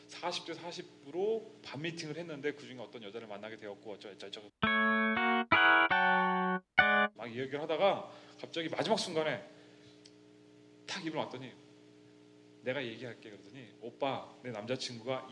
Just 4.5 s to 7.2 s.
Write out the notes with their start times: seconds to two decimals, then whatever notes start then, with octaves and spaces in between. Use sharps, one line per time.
4.63 A3 C#5
5.17 A#3 F#4
5.52 E4 G#4 A#4 C#5 F#5
5.91 F#3 C#5 F#5 G5 A5
6.79 G#3 D5 F#5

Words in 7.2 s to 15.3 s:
막 이야기를 하다가 갑자기 마지막 순간에 탁 입을 왔더니 내가 얘기할게 그러더니 오빠 내 남자친구가